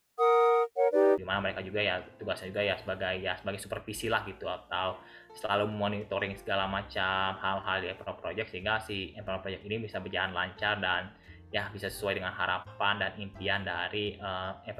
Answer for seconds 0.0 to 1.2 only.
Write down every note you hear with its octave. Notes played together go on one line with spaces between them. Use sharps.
A#4 F#5 D#6
A#4 C#5 F#5
D#4 G4 B4 D5